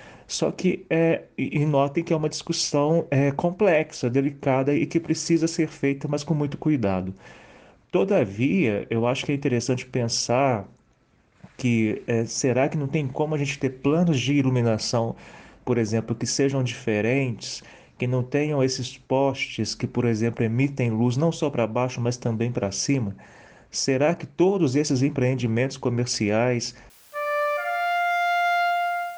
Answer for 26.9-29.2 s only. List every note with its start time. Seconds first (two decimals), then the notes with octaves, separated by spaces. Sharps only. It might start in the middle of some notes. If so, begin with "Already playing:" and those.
27.15 D5
27.58 F5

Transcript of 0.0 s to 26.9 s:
Só que, é, e, notem que é uma discussão é, complexa, delicada e que precisa ser feita, mas com muito cuidado. Todavia, eu acho que é interessante pensar que é, será que não tem como a gente ter planos de iluminação, por exemplo, que sejam diferentes, que não tenham esses postes que, por exemplo, emitem luz não só para baixo, mas também para cima? Será que todos esses empreendimentos comerciais